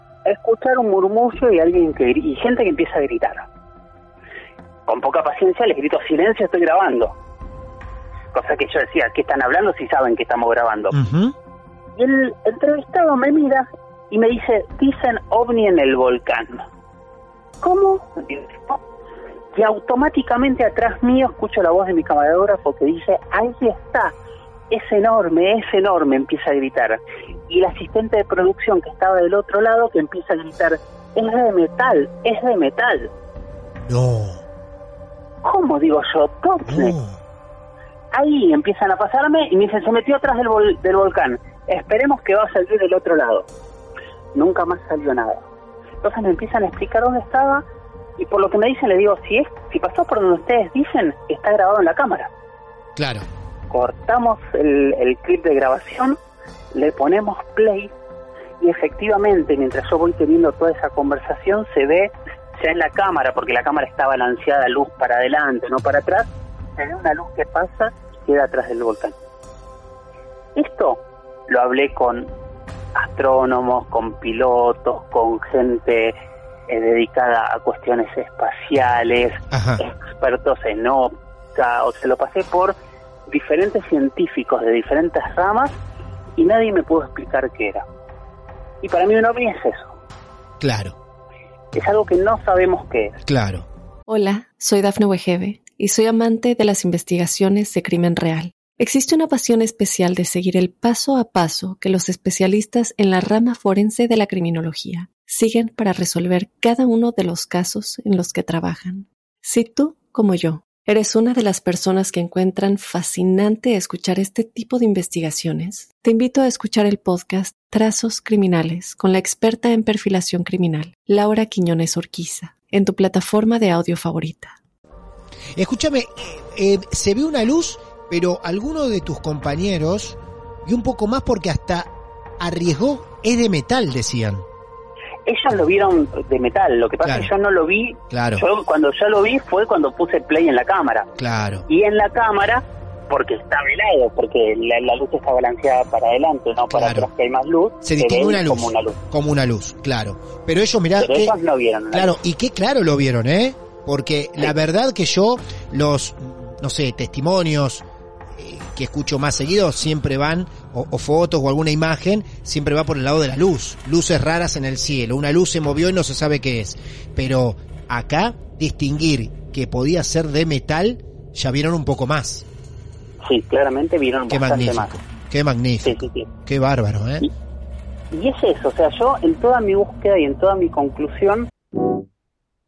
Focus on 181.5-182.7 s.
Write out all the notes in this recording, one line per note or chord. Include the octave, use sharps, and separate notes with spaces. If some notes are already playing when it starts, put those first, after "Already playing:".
A1 G2 E3 B3 F#4